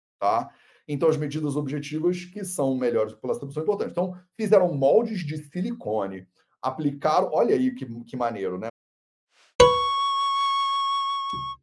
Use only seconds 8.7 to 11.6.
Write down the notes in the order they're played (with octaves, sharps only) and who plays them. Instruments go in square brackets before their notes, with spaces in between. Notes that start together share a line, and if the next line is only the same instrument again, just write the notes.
[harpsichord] B4 [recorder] C#6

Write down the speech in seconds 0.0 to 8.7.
tá? Então, as medidas objetivas que são melhores que o placebo são importantes. Então, fizeram moldes de silicone, aplicaram. Olha aí que, que maneiro, né?